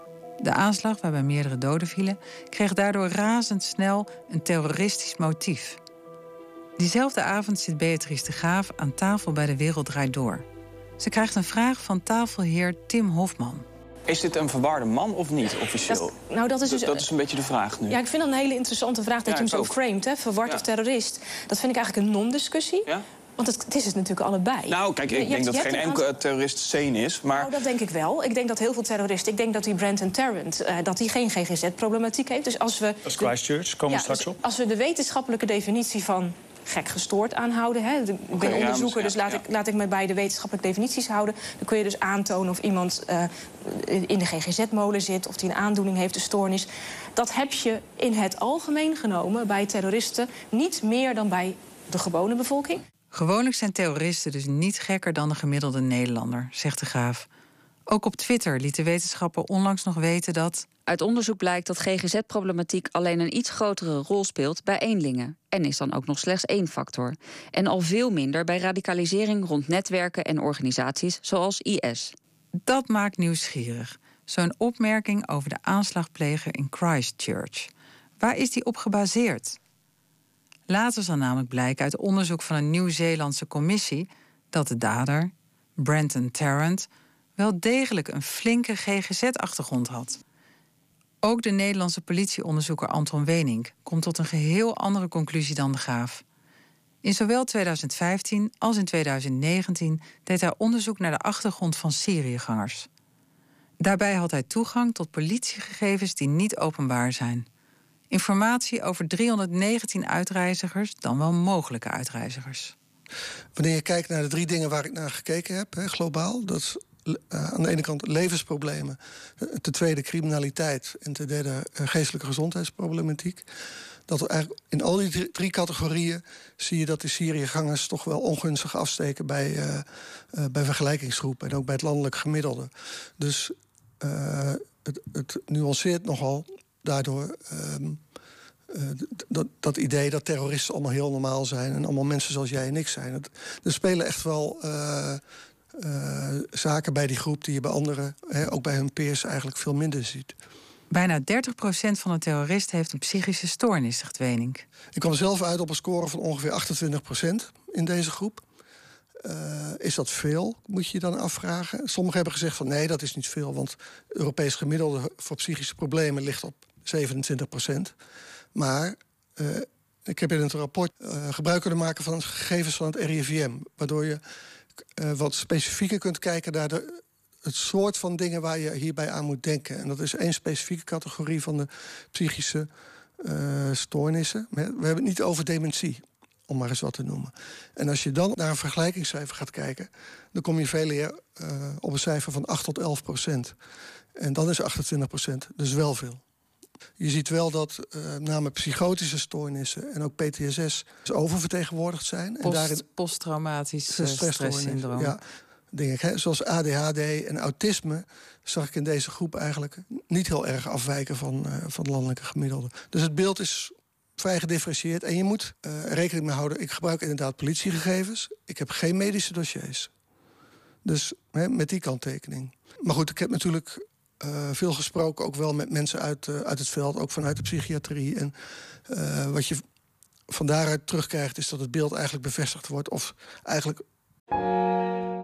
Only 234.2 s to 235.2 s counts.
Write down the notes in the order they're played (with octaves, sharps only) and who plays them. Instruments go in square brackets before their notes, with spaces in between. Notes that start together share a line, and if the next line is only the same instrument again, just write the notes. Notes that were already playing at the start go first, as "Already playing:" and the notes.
[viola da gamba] F#3 [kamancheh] A#3 [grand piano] G#5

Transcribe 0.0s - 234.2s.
De aanslag, waarbij meerdere doden vielen, kreeg daardoor razendsnel een terroristisch motief. Diezelfde avond zit Beatrice de Graaf aan tafel bij de Wereld Draait Door. Ze krijgt een vraag van tafelheer Tim Hofman. Is dit een verwarde man of niet officieel? Dat, nou, dat is, dus, dat is een beetje de vraag nu. Ja, ik vind dat een hele interessante vraag dat ja, je hem zo framed, hè, verward ja. of terrorist. Dat vind ik eigenlijk een non-discussie. Ja? Want het, het, is het natuurlijk allebei. Nou, kijk, ik je, denk je dat geen enkele terrorist sane is. Maar... Nou, dat denk ik wel. Ik denk dat heel veel terroristen... Ik denk dat die Brandon Tarrant, uh, dat die geen GGZ-problematiek heeft. Dus als we... Dat is Christchurch, komen we straks dus op. Als we de wetenschappelijke definitie van gek gestoord aanhouden. Hè. Ik ben onderzoeker, dus laat, ik, laat ik me bij de wetenschappelijke definities houden. Dan kun je dus aantonen of iemand uh, in de GGZ-molen zit... of die een aandoening heeft, een stoornis. Dat heb je in het algemeen genomen bij terroristen... niet meer dan bij de gewone bevolking. Gewoonlijk zijn terroristen dus niet gekker dan de gemiddelde Nederlander, zegt de graaf. Ook op Twitter liet de wetenschapper onlangs nog weten dat. Uit onderzoek blijkt dat GGZ-problematiek alleen een iets grotere rol speelt bij eenlingen. En is dan ook nog slechts één factor. En al veel minder bij radicalisering rond netwerken en organisaties zoals IS. Dat maakt nieuwsgierig. Zo'n opmerking over de aanslagpleger in Christchurch. Waar is die op gebaseerd? Later zal namelijk blijken uit onderzoek van een Nieuw-Zeelandse commissie dat de dader, Brenton Tarrant, wel degelijk een flinke GGZ-achtergrond had. Ook de Nederlandse politieonderzoeker Anton Wenink komt tot een geheel andere conclusie dan de Graaf. In zowel 2015 als in 2019 deed hij onderzoek naar de achtergrond van Syriëgangers. Daarbij had hij toegang tot politiegegevens die niet openbaar zijn. Informatie over 319 uitreizigers, dan wel mogelijke uitreizigers. Wanneer je kijkt naar de drie dingen waar ik naar gekeken heb, globaal, dat is uh, aan de ene kant levensproblemen, uh, ten tweede criminaliteit en ten derde uh, geestelijke gezondheidsproblematiek. Dat eigenlijk in al die drie, drie categorieën zie je dat de Syriëgangers toch wel ongunstig afsteken bij, bij vergelijkingsgroepen en ook bij het landelijk gemiddelde. Dus het, het nuanceert nogal daardoor. Um, uh, dat, dat, idee dat terroristen allemaal heel normaal zijn en allemaal mensen zoals jij en ik zijn. Het, er spelen echt wel uh, uh, zaken bij die groep die je bij anderen, hè, ook bij hun peers, eigenlijk veel minder ziet. Bijna 30% van de terroristen heeft een psychische stoornis, zegt Wenink. Ik kwam zelf uit op een score van ongeveer 28% in deze groep. Uh, is dat veel, moet je je dan afvragen. Sommigen hebben gezegd van nee, dat is niet veel... want het Europees gemiddelde voor psychische problemen ligt op 27 procent. Maar uh, ik heb in het rapport uh, gebruik kunnen maken van gegevens van het RIVM... waardoor je wat specifieker kunt kijken naar de, het soort van dingen waar je hierbij aan moet denken. En dat is één specifieke categorie van de psychische stoornissen. We hebben het niet over dementie om maar eens wat te noemen. En als je dan naar een vergelijkingscijfer gaat kijken... dan kom je veel eer op een cijfer van 8 tot 11 procent. En dan is 28 procent dus wel veel. Je ziet wel dat uh, name psychotische stoornissen en ook PTSS oververtegenwoordigd zijn. Post, en daarin posttraumatisch stresssyndroom. Ja, dingen, hè, zoals ADHD en autisme zag ik in deze groep eigenlijk niet heel erg afwijken van, uh, van landelijke gemiddelde. Dus het beeld is vrij gedifferentieerd. En je moet uh, rekening mee houden, ik gebruik inderdaad politiegegevens. Ik heb geen medische dossiers. Dus hè, met die kanttekening. Maar goed, ik heb natuurlijk uh, veel gesproken, ook wel met mensen uit, uh, uit het veld, ook vanuit de psychiatrie. En wat je van daaruit terugkrijgt, is dat het beeld eigenlijk bevestigd wordt. Of eigenlijk